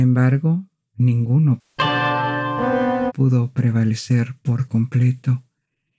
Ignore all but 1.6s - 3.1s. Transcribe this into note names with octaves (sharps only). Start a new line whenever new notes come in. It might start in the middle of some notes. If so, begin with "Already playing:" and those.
B2 D3 C5 D5 A5
B3 C4